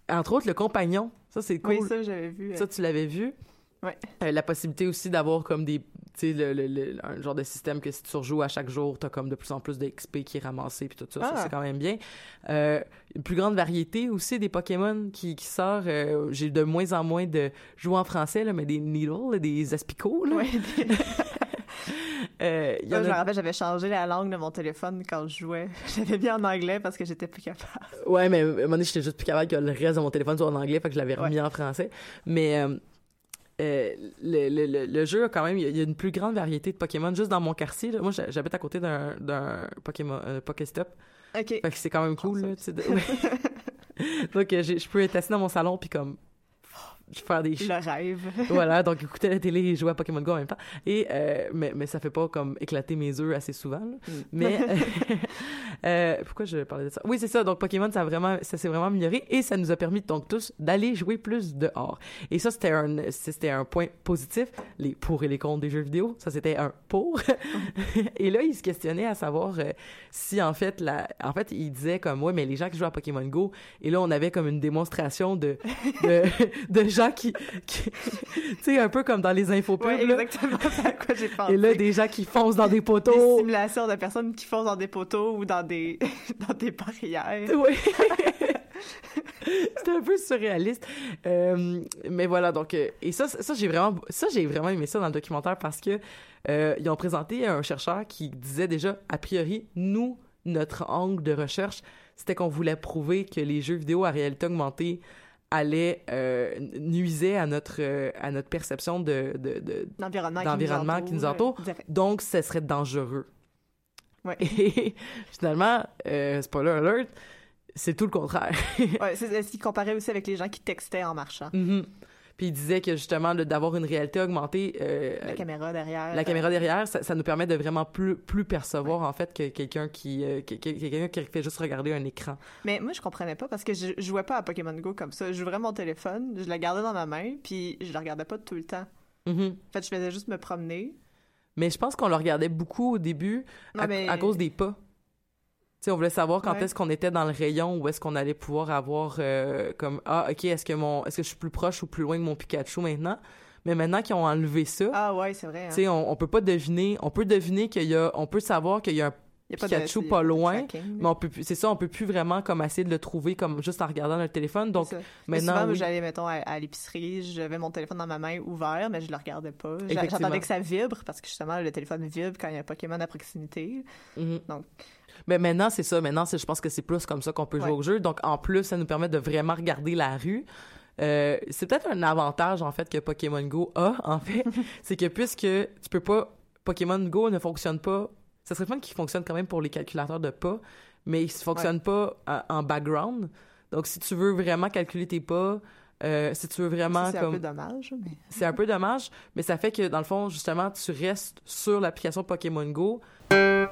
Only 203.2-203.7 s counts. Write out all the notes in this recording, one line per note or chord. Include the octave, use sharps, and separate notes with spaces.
G3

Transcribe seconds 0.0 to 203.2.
entre autres le compagnon ça c'est cool Oui, ça, j'avais vu. euh, ça tu l'avais vu Ouais. Euh, la possibilité aussi d'avoir comme des tu sais le, le- le- un genre de système que si tu rejoues à chaque jour t'as comme de plus en plus d'XP qui est ramassé puis tout ça, ça Ah. c'est quand même bien euh, une plus grande variété aussi des Pokémon qui qui sort euh, j'ai de moins en moins de jouer en français là mais des Needle là, des Aspicots là Ouais. Euh, y je me rappelle, j'avais changé la langue de mon téléphone quand je jouais. J'avais mis en anglais parce que j'étais plus capable. Ouais, mais à un moment donné, j'étais juste plus capable que le reste de mon téléphone soit en anglais, fait que je l'avais remis en français. Mais euh, euh, le, le, le, le jeu, quand même, il y, a, y a une plus grande variété de Pokémon juste dans mon quartier. là. Moi, j'ha- j'habite à côté d'un d'un Pokémon euh, Pokéstop, OK. fait que c'est quand même cool. Là, de- ouais. Donc, euh, je peux être assis dans mon salon puis comme faire des Le rêve. voilà, donc écouter la télé et jouer à Pokémon Go en même temps. Et euh, mais mais ça fait pas comme éclater mes œufs assez souvent. là. Mm. Mais euh, pourquoi je parlais de ça? Oui, c'est ça. Donc Pokémon, ça a vraiment, ça s'est vraiment amélioré et ça nous a permis donc tous d'aller jouer plus dehors. Et ça, c'était un, c'était un point positif. Les pour et les contre des jeux vidéo, ça c'était un pour. et là, il se questionnait à savoir euh, si en fait la, en fait, il disait comme ouais, mais les gens qui jouent à Pokémon Go. Et là, on avait comme une démonstration de de, de gens qui, qui tu sais, un peu comme dans les infopubs. Ouais, là. exactement c'est à quoi j'ai pensé. Et là, des gens qui foncent dans des des poteaux. simulations de personnes qui foncent dans des poteaux ou dans des dans des barrières. Oui. C'était un peu surréaliste. Euh, mais voilà, donc euh, et ça ça j'ai vraiment ça j'ai vraiment aimé ça dans le documentaire parce que euh, ils ont présenté un chercheur qui disait déjà a priori nous notre angle de recherche c'était qu'on voulait prouver que les jeux vidéo à réalité augmentée allaient euh, nuisaient à notre euh, à notre perception de de, de L'environnement d'environnement qui nous entoure. euh, donc ce serait dangereux. Ouais. Et finalement, euh, spoiler alert, c'est tout le contraire. Ouais, c'est ce qu'il comparait aussi avec les gens qui textaient en marchant. Mhm. Puis il disait que justement d'avoir une réalité augmentée, euh, La caméra derrière. la caméra derrière, ça, ça nous permet de vraiment plus plus percevoir en fait que quelqu'un qui euh, que- que- quelqu'un qui fait juste regarder un écran. Mais moi, je comprenais pas parce que je, jouais pas à Pokémon Go comme ça. J'ouvrais mon téléphone, je le gardais dans ma main, puis je le regardais pas tout le temps. Mhm. En fait, je faisais juste me promener. Mais je pense qu'on le regardait beaucoup au début Non, à, mais- à cause des pas. Sais, on voulait savoir quand Ouais. est-ce qu'on était dans le rayon où est-ce qu'on allait pouvoir avoir euh, comme ah ok est-ce que mon est-ce que je suis plus proche ou plus loin de mon Pikachu maintenant. Mais maintenant qu'ils ont enlevé ça, Ah ouais, c'est vrai. hein. tu sais, on, on peut pas deviner, on peut deviner qu'il y a, on peut savoir qu'il y a un Y a pas de- Pikachu pas loin, tracking. mais on peut c'est ça, on peut plus vraiment comme essayer de le trouver comme juste en regardant le téléphone. Donc maintenant, souvent, oui. j'allais, mettons, à, à l'épicerie, j'avais mon téléphone dans ma main ouvert, mais je le regardais pas. J'attendais que ça vibre, parce que justement, le téléphone vibre quand il y a un Pokémon à proximité. Mhm. Donc, Mais maintenant, c'est ça. Maintenant, c'est, je pense que c'est plus comme ça qu'on peut jouer Ouais. au jeu. Donc, en plus, ça nous permet de vraiment regarder la rue. Euh, c'est peut-être un avantage, en fait, que Pokémon Go a, en fait. c'est que puisque tu peux pas, Pokémon Go ne fonctionne pas, ça serait fun qu'il fonctionne quand même pour les calculateurs de pas, mais il fonctionne pas en, en background. Donc, si tu veux vraiment calculer tes pas, euh, si tu veux vraiment c'est un comme peu dommage, mais... c'est un peu dommage, mais ça fait que dans le fond, justement, tu restes sur l'application Pokémon Go,